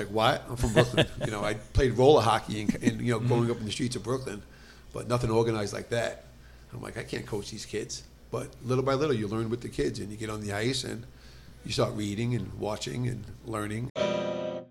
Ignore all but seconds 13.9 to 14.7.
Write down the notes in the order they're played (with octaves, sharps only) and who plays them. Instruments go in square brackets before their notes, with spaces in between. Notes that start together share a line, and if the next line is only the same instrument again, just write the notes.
[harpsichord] F2 B2 F3 G3 G#3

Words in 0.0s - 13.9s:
like, "What? I'm from Brooklyn. you know, I played roller hockey and, and you know, mm-hmm. growing up in the streets of Brooklyn, but nothing organized like that." I'm like, I can't coach these kids. But little by little, you learn with the kids, and you get on the ice, and you start reading and watching and learning